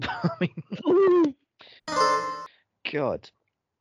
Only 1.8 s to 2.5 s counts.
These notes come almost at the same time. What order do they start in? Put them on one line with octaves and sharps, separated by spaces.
D#4 D4 C5 A4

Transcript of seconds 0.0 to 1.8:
I mean,